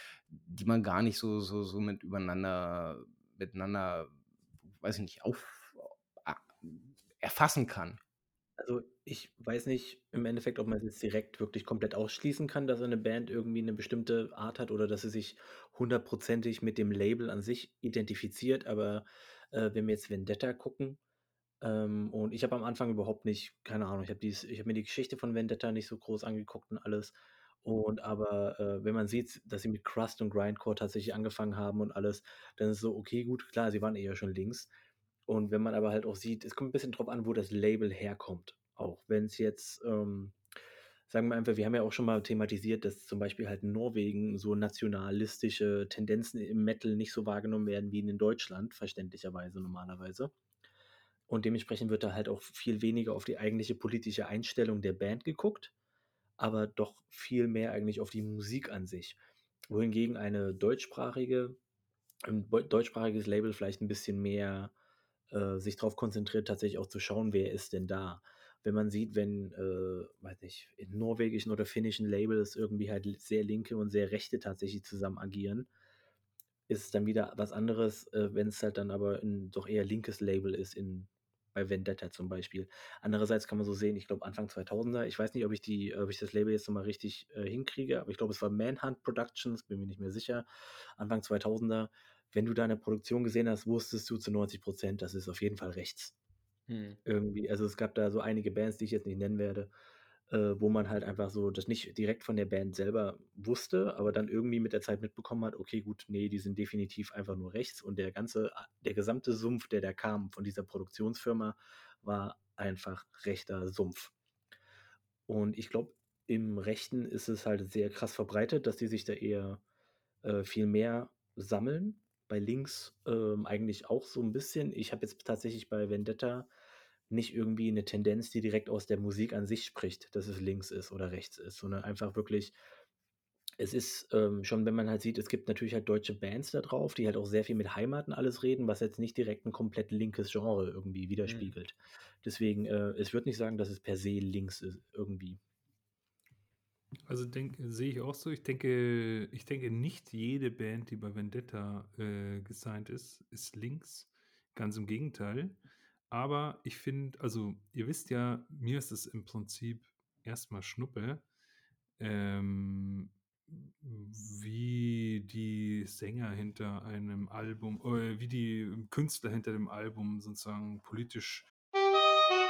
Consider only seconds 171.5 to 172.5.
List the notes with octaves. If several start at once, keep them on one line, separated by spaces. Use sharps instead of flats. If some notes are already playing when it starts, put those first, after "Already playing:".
G4
D#5
F#4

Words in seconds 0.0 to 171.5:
die man gar nicht so, so, so mit übereinander, miteinander, weiß ich nicht, auf, erfassen kann? Also, ich weiß nicht im Endeffekt, ob man es jetzt direkt wirklich komplett ausschließen kann, dass eine Band irgendwie eine bestimmte Art hat oder dass sie sich hundertprozentig mit dem Label an sich identifiziert. Aber, äh, wenn wir jetzt Vendetta gucken, ähm, und ich habe am Anfang überhaupt nicht keine Ahnung, ich habe dies mir die Geschichte von Vendetta nicht so groß angeguckt und alles. Und aber, äh, wenn man sieht, dass sie mit Crust und Grindcore tatsächlich angefangen haben und alles, dann ist es so, okay, gut, klar, sie waren eher schon links. Und wenn man aber halt auch sieht es kommt ein bisschen drauf an, wo das Label herkommt. Auch wenn es jetzt, ähm sagen wir einfach, wir haben ja auch schon mal thematisiert, dass zum Beispiel halt in Norwegen so nationalistische Tendenzen im Metal nicht so wahrgenommen werden wie in Deutschland, verständlicherweise normalerweise. Und dementsprechend wird da halt auch viel weniger auf die eigentliche politische Einstellung der Band geguckt, aber doch viel mehr eigentlich auf die Musik an sich. Wohingegen eine deutschsprachige, ein deutschsprachiges Label vielleicht ein bisschen mehr äh, sich darauf konzentriert, tatsächlich auch zu schauen, wer ist denn da. Wenn man sieht, wenn, äh, weiß nicht, in norwegischen oder finnischen Labels irgendwie halt sehr linke und sehr rechte tatsächlich zusammen agieren, ist es dann wieder was anderes, äh, wenn es halt dann aber ein doch eher linkes Label ist in bei Vendetta zum Beispiel. Andererseits kann man so sehen, ich glaube Anfang 2000er, ich weiß nicht, ob ich die, ob ich das Label jetzt nochmal richtig äh, hinkriege, aber ich glaube, es war Manhunt Productions, bin mir nicht mehr sicher. Anfang 2000er, wenn du da eine Produktion gesehen hast, wusstest du zu 90 Prozent, das ist auf jeden Fall rechts. Hm. Irgendwie, also es gab da so einige Bands, die ich jetzt nicht nennen werde, äh, wo man halt einfach so das nicht direkt von der Band selber wusste, aber dann irgendwie mit der Zeit mitbekommen hat, okay, gut, nee, die sind definitiv einfach nur rechts und der ganze, der gesamte Sumpf, der da kam von dieser Produktionsfirma, war einfach rechter Sumpf. Und ich glaube, im Rechten ist es halt sehr krass verbreitet, dass die sich da eher äh, viel mehr sammeln. Bei links ähm, eigentlich auch so ein bisschen. Ich habe jetzt tatsächlich bei Vendetta nicht irgendwie eine Tendenz, die direkt aus der Musik an sich spricht, dass es links ist oder rechts ist, sondern einfach wirklich es ist, ähm, schon wenn man halt sieht, es gibt natürlich halt deutsche Bands da drauf, die halt auch sehr viel mit Heimaten alles reden, was jetzt nicht direkt ein komplett linkes Genre irgendwie Mhm. widerspiegelt. Deswegen, äh, ich würde nicht sagen, dass es per se links ist irgendwie. Also sehe ich auch so. Ich denke ich denke, nicht jede Band, die bei Vendetta, äh, gesigned ist, ist links. Ganz im Gegenteil. Aber ich finde, also ihr wisst ja, mir ist es im Prinzip erstmal Schnuppe, ähm, wie die Sänger hinter einem Album, äh, wie die Künstler hinter dem Album sozusagen politisch